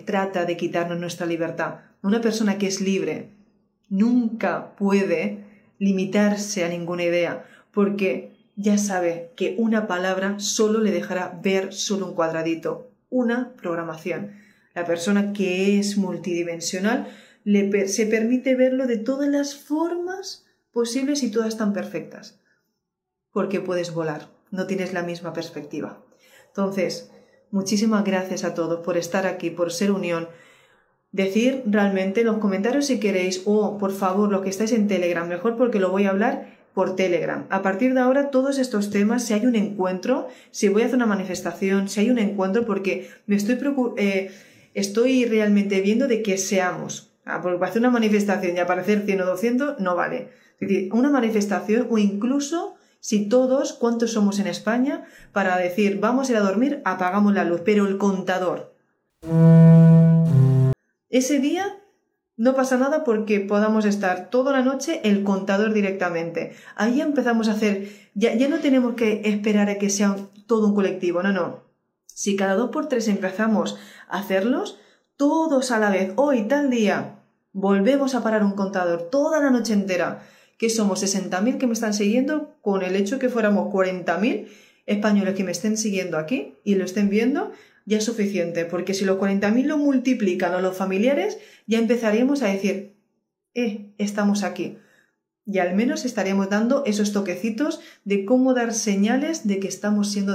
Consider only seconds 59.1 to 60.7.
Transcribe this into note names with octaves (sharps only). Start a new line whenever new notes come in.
E3
C3